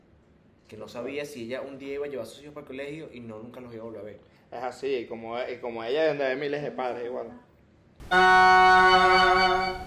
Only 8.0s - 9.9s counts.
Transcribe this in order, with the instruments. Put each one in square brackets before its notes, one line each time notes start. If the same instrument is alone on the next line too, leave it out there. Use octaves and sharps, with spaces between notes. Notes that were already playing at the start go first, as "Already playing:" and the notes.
[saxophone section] F#3 F#5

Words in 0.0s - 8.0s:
Que no sabía si ella un día iba a llevar a sus hijos para el colegio y no nunca los iba a volver a ver. Es así, y como, y como ella, donde hay miles de padres igual.